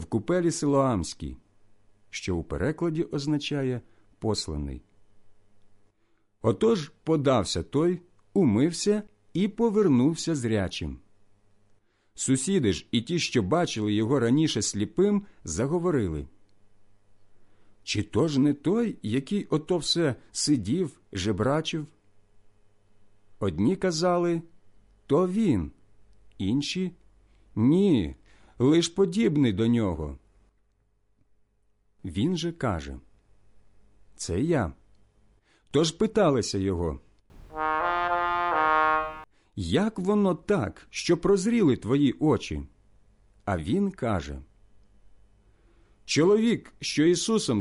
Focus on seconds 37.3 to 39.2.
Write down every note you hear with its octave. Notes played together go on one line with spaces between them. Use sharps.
D#3
F3
F3
D#3